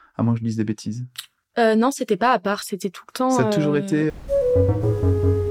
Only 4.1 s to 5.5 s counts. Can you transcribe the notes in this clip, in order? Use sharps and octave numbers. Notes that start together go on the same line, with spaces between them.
C#5
B4
F#2
G#2
A2 G#4
F#2
F#2